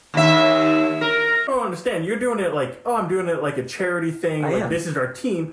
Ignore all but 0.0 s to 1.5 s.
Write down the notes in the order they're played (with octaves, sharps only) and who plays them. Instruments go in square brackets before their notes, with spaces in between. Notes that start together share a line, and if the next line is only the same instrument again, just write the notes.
[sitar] D#2 E5
A#4